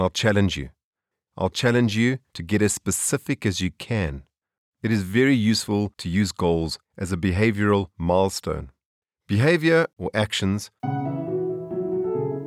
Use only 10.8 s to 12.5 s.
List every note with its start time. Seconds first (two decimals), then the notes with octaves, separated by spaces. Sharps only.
10.83 C#3 F#5
11.05 E3 E5
11.27 E3 F#4
11.49 E3 E4
11.71 F#3 E4
11.92 F#3 F#4
12.04 A4
12.14 C#3 G#4
12.31 E4